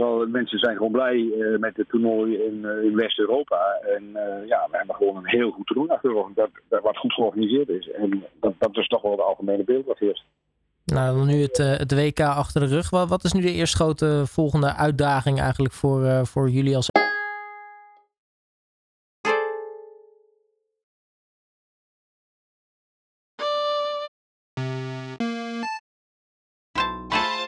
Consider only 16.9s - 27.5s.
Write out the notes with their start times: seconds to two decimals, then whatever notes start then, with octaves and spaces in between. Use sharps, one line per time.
16.96 G#4
19.25 G#4 A4 C5 D5
23.39 D5
24.57 C3
25.20 A#3
25.63 A5
26.75 B1 E4 C5 A5
27.12 A3 F4 G#4 A4 C5 A5 B5